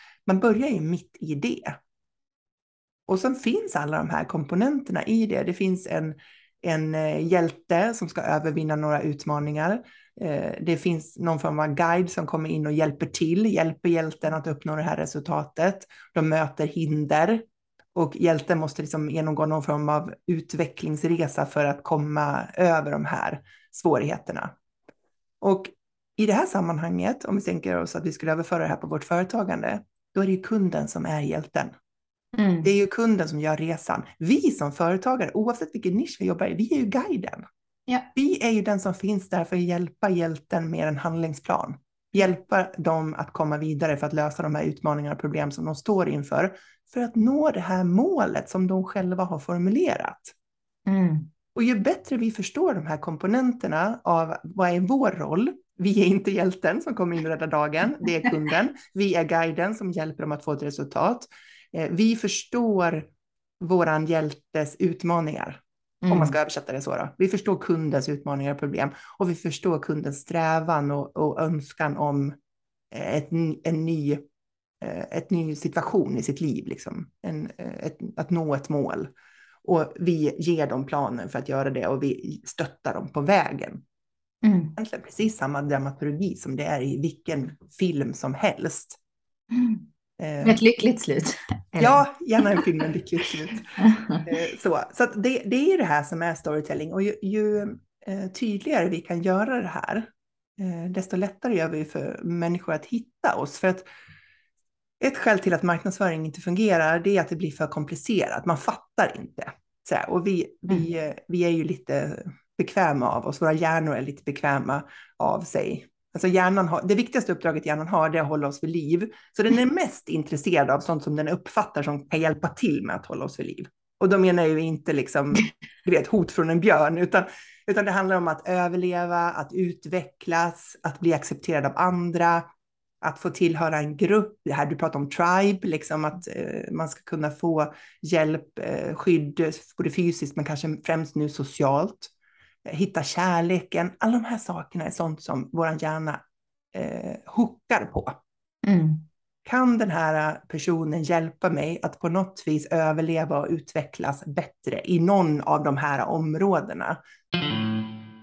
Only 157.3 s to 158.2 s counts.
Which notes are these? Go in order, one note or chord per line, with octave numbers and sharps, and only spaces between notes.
F3
D3
A2